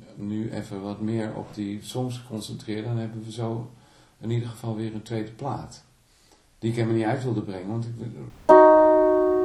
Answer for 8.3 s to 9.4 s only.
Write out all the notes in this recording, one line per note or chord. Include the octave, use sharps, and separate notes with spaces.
D#4 F#4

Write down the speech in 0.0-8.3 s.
nu even wat meer op die songs concentreer, dan hebben we zo in ieder geval weer een tweede plaat. Die ik helemaal niet uit wilde brengen, want ik,